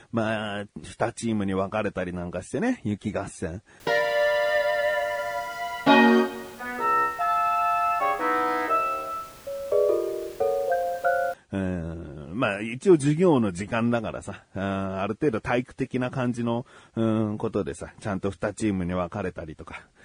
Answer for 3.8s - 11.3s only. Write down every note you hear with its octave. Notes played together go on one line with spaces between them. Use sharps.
A#4 D5 F5 B5
A#3 C#4 F#4 A#4 D#5 G6
B3
C#2 A#5 E6
F5 A5 E6
D4 G4 G#4 C#5
B3 D#4 E4
D#2 E5 E6
C#5
G#4 B4 D5 D#5
F4 G4 A4 A#4 D#5
A4 A#4 C#5 F#5
C5 F5 G6
C5 C#5 F5 F6 F#6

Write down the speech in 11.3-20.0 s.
まあ、一応授業の時間だからさ、ある程度体育的な感じの、うん、ことでさ、ちゃんと二チームに分かれたりとか。